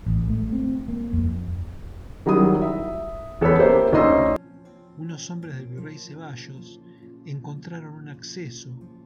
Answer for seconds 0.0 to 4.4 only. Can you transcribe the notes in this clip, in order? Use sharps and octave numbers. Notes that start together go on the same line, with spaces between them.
A1
A3
C4
A#3
F2
D#3 F#3 G3 E4 D#6
E5
E2 A4 B4 C#5 B6
A#3 G4 C5 E5
D2 C#4 D#4 D#5 C6 E6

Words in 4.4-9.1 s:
Unos hombres del virrey Ceballos encontraron un acceso